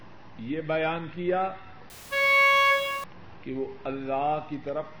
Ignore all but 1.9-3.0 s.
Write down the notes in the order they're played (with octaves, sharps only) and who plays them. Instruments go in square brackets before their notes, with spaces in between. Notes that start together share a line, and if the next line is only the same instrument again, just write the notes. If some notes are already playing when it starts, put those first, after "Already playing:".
[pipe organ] C#5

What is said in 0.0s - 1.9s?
یہ بیان کیا